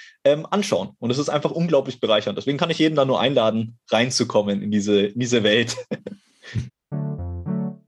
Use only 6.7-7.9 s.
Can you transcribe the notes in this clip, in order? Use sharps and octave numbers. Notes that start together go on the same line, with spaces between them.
D3 F#3 A3
F2
D3 F#3 A3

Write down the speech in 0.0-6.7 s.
ähm, anschauen. Und es ist einfach unglaublich bereichernd. Deswegen kann ich jeden da nur einladen, reinzukommen in diese, in diese Welt.